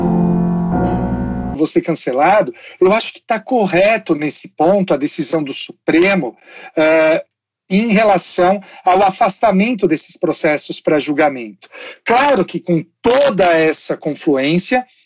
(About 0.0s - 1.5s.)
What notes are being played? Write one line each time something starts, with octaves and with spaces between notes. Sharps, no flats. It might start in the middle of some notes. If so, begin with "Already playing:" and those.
Already playing: D2 C3 F3 F4
C2 B2 F#3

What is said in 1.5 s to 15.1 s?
vou ser cancelado, eu acho que está correto nesse ponto a decisão do Supremo uh, em relação ao afastamento desses processos para julgamento. Claro que com toda essa confluência,